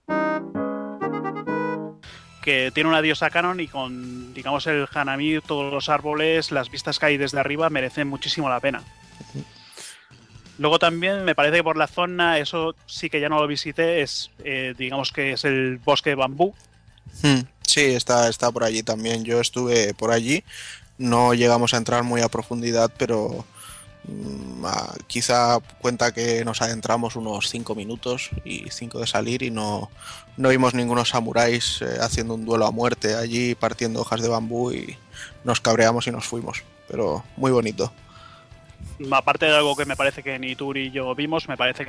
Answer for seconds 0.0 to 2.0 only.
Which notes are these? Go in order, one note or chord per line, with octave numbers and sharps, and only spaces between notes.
E3 G3 C#4 D#4
G#3 C#4 G#4 B4
D#3 A#3 C#4 G4
G#4
G4
G#4
D#3 G#3 D#4 A#4 B4